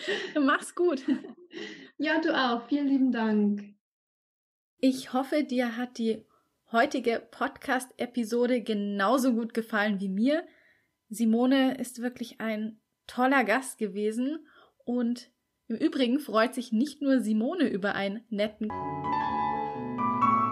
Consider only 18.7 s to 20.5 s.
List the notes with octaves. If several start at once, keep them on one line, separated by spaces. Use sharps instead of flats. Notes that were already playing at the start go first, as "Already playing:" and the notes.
Already playing: F#2 G#5 B5
D3
D2 B5
A5
G#5 B5
D2
A3
B2
A2 B5 D6
A2 C#6 E6